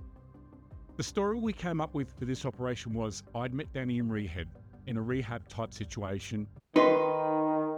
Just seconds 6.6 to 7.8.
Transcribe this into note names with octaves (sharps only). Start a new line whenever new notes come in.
D#3 D#4 B4 D#5 C6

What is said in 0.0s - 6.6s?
The story we came up with for this operation was I'd met Danny in rehab, in a rehab type situation,